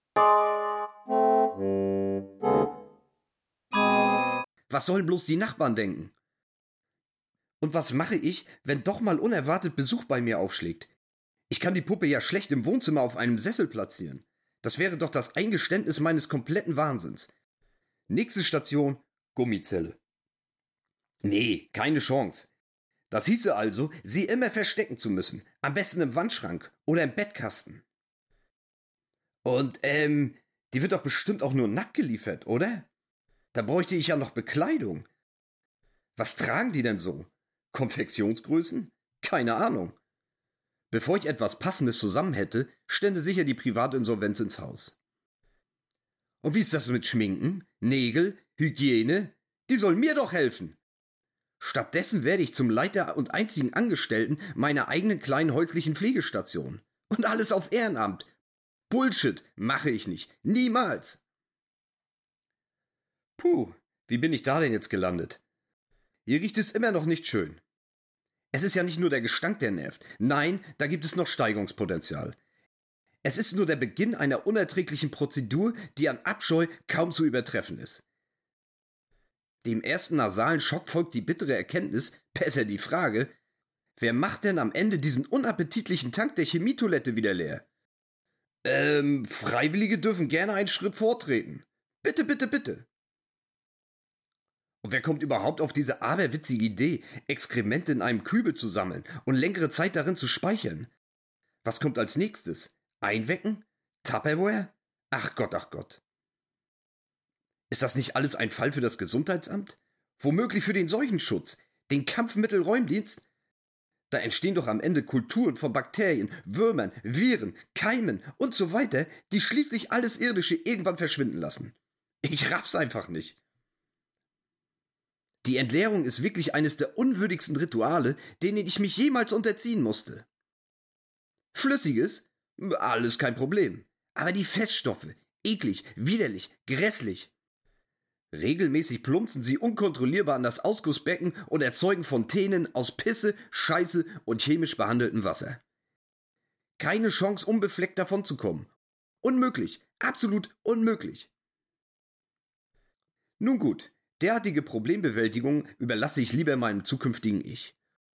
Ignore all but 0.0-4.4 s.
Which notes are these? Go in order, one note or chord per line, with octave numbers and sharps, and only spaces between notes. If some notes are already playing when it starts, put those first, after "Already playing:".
G#3 D5 D6
A3 C4
G2
D#2 C#3 G#3 B3 G#4 A4
B2 G#3 C4 B5 D6 D#6 G#6